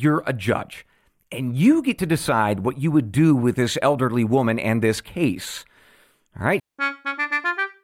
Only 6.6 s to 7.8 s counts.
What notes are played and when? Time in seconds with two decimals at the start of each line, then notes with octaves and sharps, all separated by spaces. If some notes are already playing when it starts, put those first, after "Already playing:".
6.80 C#4
7.06 C#4
7.19 D4
7.31 D4
7.45 F4
7.58 G4